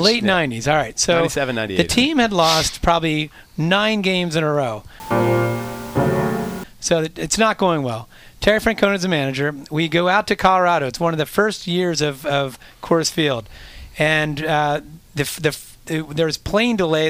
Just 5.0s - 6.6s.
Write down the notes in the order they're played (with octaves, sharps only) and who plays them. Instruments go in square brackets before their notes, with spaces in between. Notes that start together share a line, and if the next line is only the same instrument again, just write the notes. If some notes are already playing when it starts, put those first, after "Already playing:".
Already playing: [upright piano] A5
A#2 G3 C4
D#2 C#3 F#3 A3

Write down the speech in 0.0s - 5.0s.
late '90s. All right, so 97, 98, the team had lost probably nine games in a row,